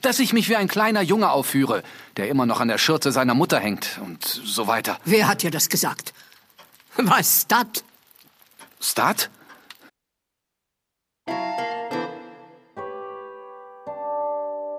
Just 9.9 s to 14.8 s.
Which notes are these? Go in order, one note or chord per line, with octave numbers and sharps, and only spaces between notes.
F#3 E4 F5 A5 A#5
A#3
E3 B3 D4 A4 C5
G4 B4 C#5
D4